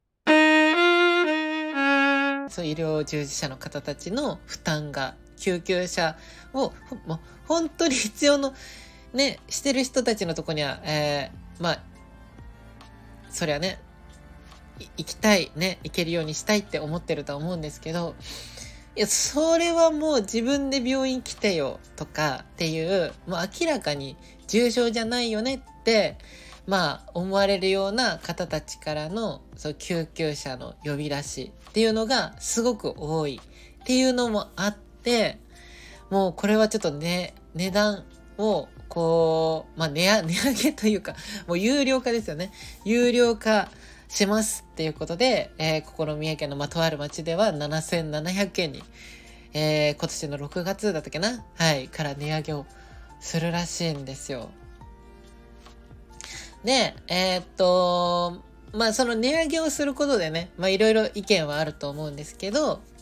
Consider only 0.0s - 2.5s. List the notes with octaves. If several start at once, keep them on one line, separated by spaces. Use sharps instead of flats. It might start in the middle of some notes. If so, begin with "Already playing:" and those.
D#4
F4
D#4
C#4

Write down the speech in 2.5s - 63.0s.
そう医療従事者の方たちの負担が。救急車を、もう本当に必要の、ね、してる人たちのとこには、えー、まあ、そりゃね、行きたい、ね、行けるようにしたいって思ってるとは思うんですけど、いや、それはもう自分で病院来てよとかっていう、もう明らかに重症じゃないよねって、まあ思われるような方たちからのそう救急車の呼び出しっていうのがすごく多いっていうのもあって、もうこれはちょっとね、値段をこう、まあ 値上げというか、もう有料化ですよね。有料化 しますっていうことで、えー、ここの三重県のまとある町では7700円に、えー、今年の6月だったっけな？はい、から値上げをするらしいんですよ。で、えー、っと、まあその値上げをすることでね、まあいろいろ意見はあると思うんですけど、